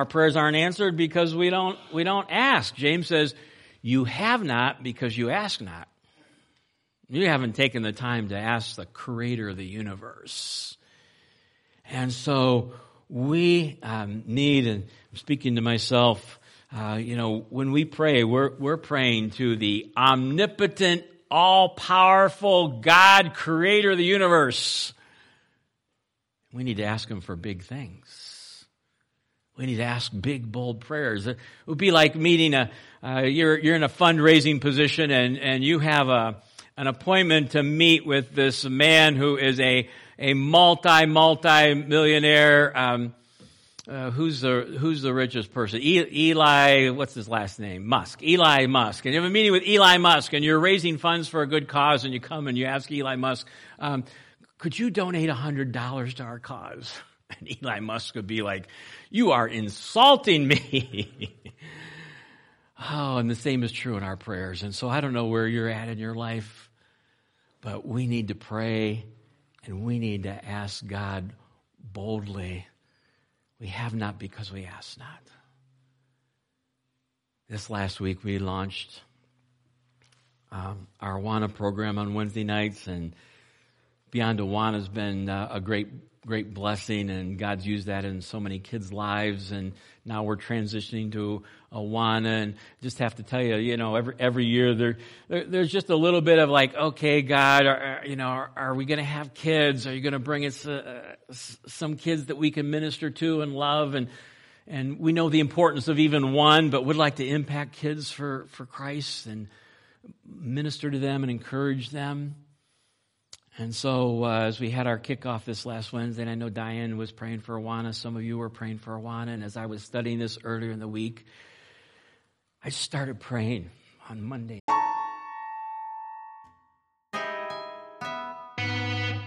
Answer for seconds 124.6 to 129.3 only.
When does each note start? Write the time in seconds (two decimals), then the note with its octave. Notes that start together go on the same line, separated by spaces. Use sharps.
124.68 A5 A#5 C#6
127.13 D#4 E4 G4 G#4 C5 D#5
127.50 G#5
128.01 B3 E5
128.58 G#2 B4 F#5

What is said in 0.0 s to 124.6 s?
prayers aren't answered because we don't we don't ask. James says, "You have not because you ask not." You haven't taken the time to ask the Creator of the universe, and so we um, need. And I'm speaking to myself. Uh, you know, when we pray, we're we're praying to the omnipotent, all powerful God, Creator of the universe. We need to ask Him for big things. We need to ask big, bold prayers. It would be like meeting a, uh, you're, you're in a fundraising position and, and you have a, an appointment to meet with this man who is a, a multi, multi millionaire, um, uh, who's the who's the richest person? E- Eli, what's his last name? Musk. Eli Musk. And you have a meeting with Eli Musk, and you're raising funds for a good cause, and you come and you ask Eli Musk, um, "Could you donate a hundred dollars to our cause?" And Eli Musk would be like, you are insulting me. oh, and the same is true in our prayers. And so I don't know where you're at in your life, but we need to pray and we need to ask God boldly. We have not because we ask not. This last week we launched um, our Awana program on Wednesday nights and Beyond Awana has been uh, a great great blessing and God's used that in so many kids' lives and now we're transitioning to Awana and just have to tell you, you know, every, every year there, there there's just a little bit of like, okay, God, are, you know, are, are we going to have kids? Are you going to bring us uh, some kids that we can minister to and love and, and we know the importance of even one, but would like to impact kids for, for Christ and minister to them and encourage them. And so, uh, as we had our kickoff this last Wednesday, and I know Diane was praying for Awana, some of you were praying for Awana, and as I was studying this earlier in the week, I started praying on Monday